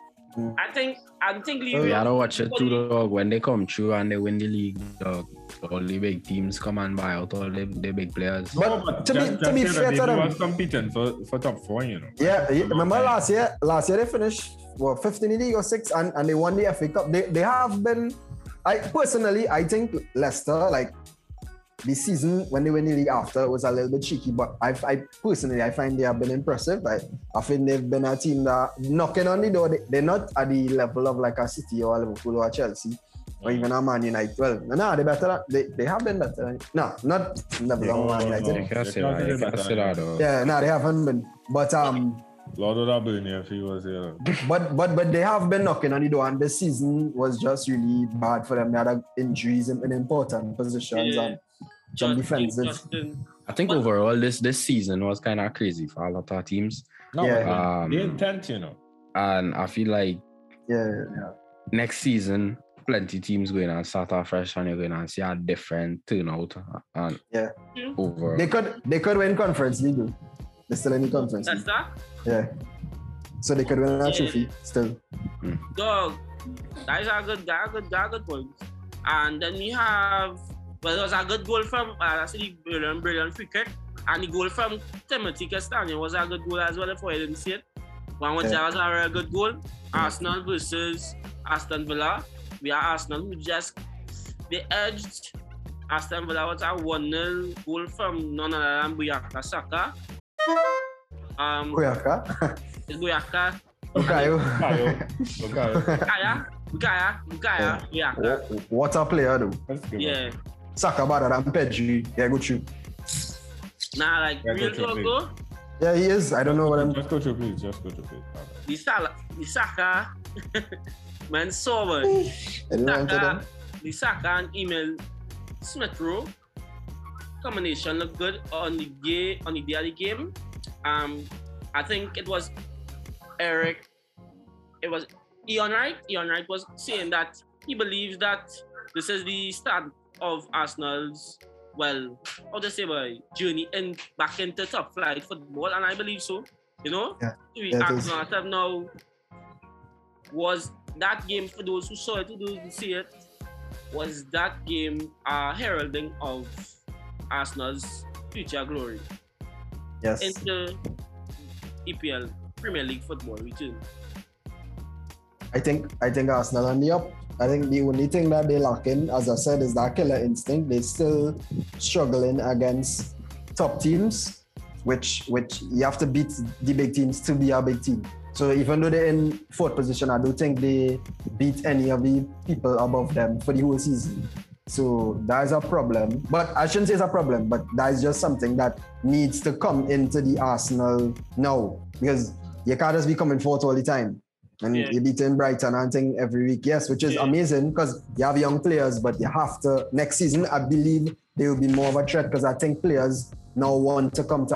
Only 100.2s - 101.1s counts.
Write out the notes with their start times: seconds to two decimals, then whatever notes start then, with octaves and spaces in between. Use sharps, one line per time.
100.39 D#5
100.47 E4
100.55 E5
100.63 C5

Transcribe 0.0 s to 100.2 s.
I think I think Oh, Leo You gotta watch it too, dog. When they come through and they win the league, dog, all the big teams come and buy out all the, the big players. But to be just- to be just say fair that to they them, was competing for, for top four, you know. yeah, yeah, remember last year, last year they finished what 15 in the league or six, and, and they won the FA Cup. They they have been. I personally, I think Leicester like this season when they win the league after was a little bit cheeky, but I, I personally I find they have been impressive. I, I think they've been a team that knocking on the door. They, they're not at the level of like a City or a Liverpool or a Chelsea, or even a Man United. Well, no, they better. They, they have been better. No, not never No, Man United. You can't say Yeah, that. You can't say. Yeah, no, they haven't been. But um, Lord would have been here if he was here. but but but they have been knocking on the door, and this season was just really bad for them. They had injuries in, in important positions Yeah. and some defensive. Justin, I think But- overall this this season was kind of crazy for a lot of teams, No, Yeah. Um, the intent, you know. and I feel like Yeah, yeah. next season plenty teams going and start off fresh and you're going to see a different turnout and Yeah. Yeah. over. They could they could win conference league. Though. They're still in the conference That's league. that. Yeah. So they could win a Yeah. trophy still. Dog, that is a good, that a good, that a good point. And then we have, well, there was a good goal from, uh, that's the brilliant, brilliant free kick. And the goal from Timothy Castagne was a good goal as well, if I didn't see it. One which Yeah. was a very good goal. Arsenal versus Aston Villa. We are Arsenal who just, they edged Aston Villa was a 1 0 goal from none other than Buyaka Saka.